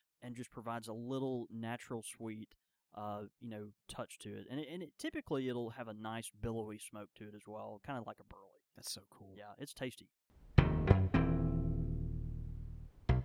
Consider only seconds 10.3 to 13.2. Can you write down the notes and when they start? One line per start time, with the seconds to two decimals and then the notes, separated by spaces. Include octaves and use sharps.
10.58 F1 D#2 C3 D#3
10.90 F#2
11.14 D#1 E3 C4
13.09 B1